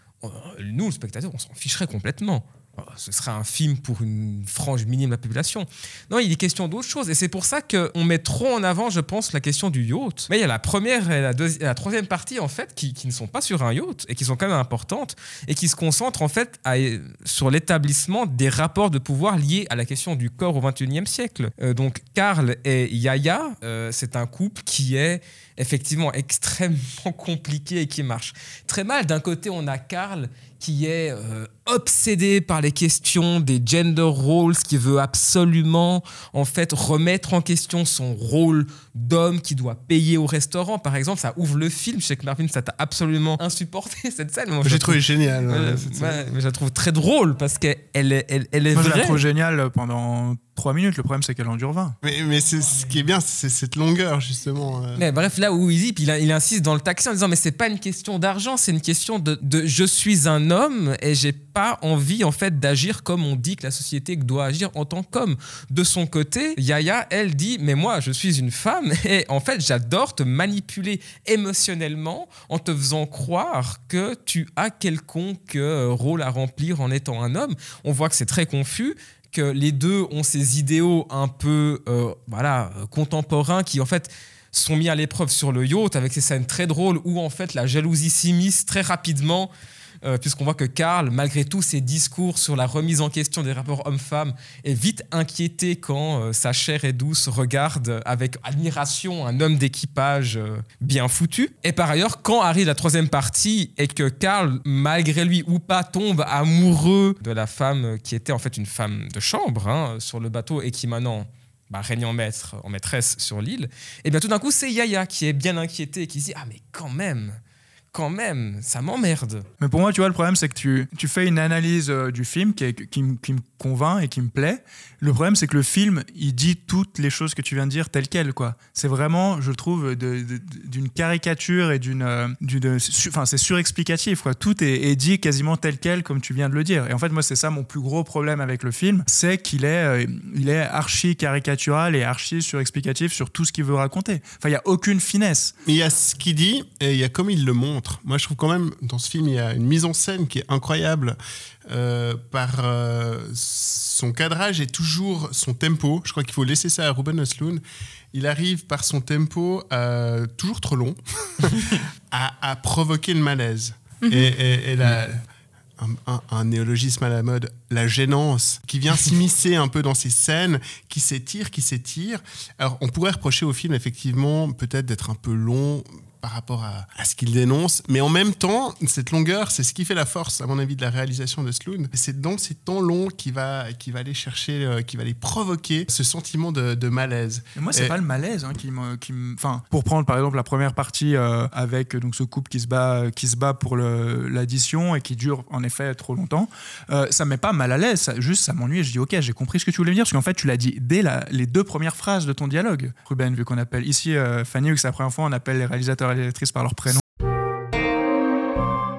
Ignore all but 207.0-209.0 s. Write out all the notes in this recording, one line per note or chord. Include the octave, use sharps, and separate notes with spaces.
B2 G4 A#4
D#3 A#3 C4 D#4 C#5
B2 G3 C6 D6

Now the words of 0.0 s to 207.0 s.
euh, nous le spectateur, on s'en ficherait complètement. Euh, Ce serait un film pour une frange minime de la population. Non, il est question d'autre chose. Et c'est pour ça qu'on met trop en avant, je pense, la question du yacht. Mais il y a la première et la, deuxi- et la troisième partie, en fait, qui, ne sont pas sur un yacht et qui sont quand même importantes et qui se concentrent, en fait, sur l'établissement des rapports de pouvoir liés à la question du corps au XXIe siècle. Euh, donc, Karl et Yaya, euh, c'est un couple qui est effectivement extrêmement compliqué et qui marche très mal. D'un côté, on a Karl qui est euh, obsédé par les questions des gender roles, qui veut absolument en fait remettre en question son rôle d'homme qui doit payer au restaurant. Par exemple, ça ouvre le film. Je sais que Marvin, ça t'a absolument insupporté cette scène. Moi, J'ai trouvé trouve- génial. Euh, ouais, mais je la trouve très drôle parce qu'elle est, elle, elle est Moi, je la trouve géniale pendant 3 minutes. Le problème, c'est qu'elle en dure 20. Mais, mais c'est- ce qui est bien, c'est cette longueur, justement. euh. Mais bref, là où il dit, puis il, il insiste dans le taxi en disant mais c'est pas une question d'argent, c'est une question de, de je suis un homme et j'ai pas envie en fait d'agir comme on dit que la société doit agir en tant qu'homme. De son côté, Yaya, elle dit mais moi je suis une femme et en fait j'adore te manipuler émotionnellement en te faisant croire que tu as quelconque euh, rôle à remplir en étant un homme. On voit que c'est très confus que les deux ont ces idéaux un peu euh, voilà contemporains qui en fait sont mis à l'épreuve sur le yacht avec ces scènes très drôles où en fait la jalousie s'immisce très rapidement euh, puisqu'on voit que Karl, malgré tous ses discours sur la remise en question des rapports hommes-femmes, est vite inquiété quand euh, sa chère et douce regarde avec admiration un homme d'équipage euh, bien foutu. Et par ailleurs, quand arrive la troisième partie et que Karl, malgré lui ou pas, tombe amoureux de la femme qui était en fait une femme de chambre hein, sur le bateau et qui maintenant bah, règne en maître, en maîtresse sur l'île, et bien tout d'un coup, c'est Yaya qui est bien inquiété et qui se dit Ah, mais quand même, quand même, ça m'emmerde. Mais pour moi, tu vois, le problème, c'est que tu, tu fais une analyse euh, du film qui, est- qui, me- qui me convainc et qui me plaît. Le problème, c'est que le film, il dit toutes les choses que tu viens de dire telles quelles, quoi. C'est vraiment, je trouve, d'une caricature et d'une. euh, su- Enfin, c'est surexplicatif, quoi. Tout est, est dit quasiment tel quel, comme tu viens de le dire. Et en fait, moi, c'est ça mon plus gros problème avec le film, c'est qu'il est, euh, il est archi caricatural et archi surexplicatif sur tout ce qu'il veut raconter. Enfin, il n'y a aucune finesse. Il y a ce qu'il dit et il y a comme il le montre. Moi, je trouve quand même, dans ce film, il y a une mise en scène qui est incroyable euh, par euh, son cadrage et toujours son tempo. Je crois qu'il faut laisser ça à Ruben Östlund. Il arrive par son tempo euh, toujours trop long à, à provoquer le malaise. Mhm. Et, et- et la- un, un- un néologisme à la mode, la gênance, qui vient s'immiscer un peu dans ces scènes, qui s'étire, qui s'étire. Alors, on pourrait reprocher au film, effectivement, peut-être d'être un peu long, par rapport à, à ce qu'il dénonce. Mais en même temps, cette longueur, c'est ce qui fait la force, à mon avis, de la réalisation de Sloan. C'est dans ces temps longs qui va, qui va aller chercher, euh, qui va aller provoquer ce sentiment de, de malaise. Et moi, c'est Et- pas le malaise hein, qui me, qui enfin, pour prendre par exemple la première partie euh, avec donc ce couple qui se bat, qui se bat pour l'addition et qui dure en effet trop longtemps, euh, ça me met pas mal à l'aise. ça- Juste, ça m'ennuie. Je dis ok, j'ai compris ce que tu voulais me dire parce qu'en fait, tu l'as dit dès la- les deux premières phrases de ton dialogue, Ruben, vu qu'on appelle ici euh, Fanny, vu que c'est la première fois, on appelle les réalisateurs les actrices par leur prénom.